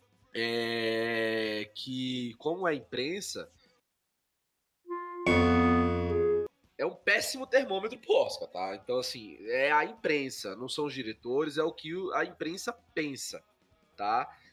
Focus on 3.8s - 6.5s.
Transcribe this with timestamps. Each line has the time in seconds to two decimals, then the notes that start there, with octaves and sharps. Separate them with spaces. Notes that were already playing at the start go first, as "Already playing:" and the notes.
4.87 F4
5.27 F2 B3 C#6
6.07 G#4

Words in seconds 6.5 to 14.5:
é um péssimo termômetro pro Oscar, tá? Então, assim, é a imprensa, não são os diretores, é o que a imprensa pensa, tá?